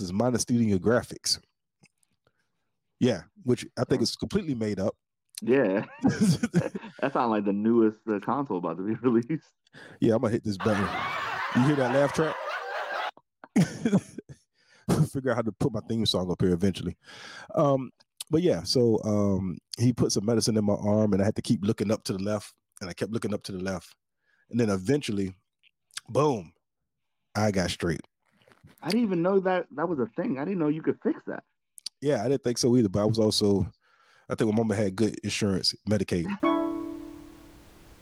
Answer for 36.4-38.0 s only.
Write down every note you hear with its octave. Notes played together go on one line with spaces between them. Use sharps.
D4 E4 C#6